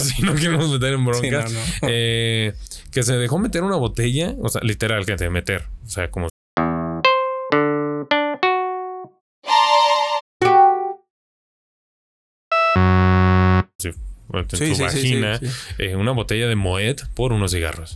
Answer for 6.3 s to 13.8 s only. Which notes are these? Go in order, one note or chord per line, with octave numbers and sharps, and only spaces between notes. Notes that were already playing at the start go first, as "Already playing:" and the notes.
E2
C5
D3
D4
F#4
D5 A5 A#5 C6
F#4 G4
E5
F#2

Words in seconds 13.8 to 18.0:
si en tu vagina, eh, una botella de Moet por unos cigarros.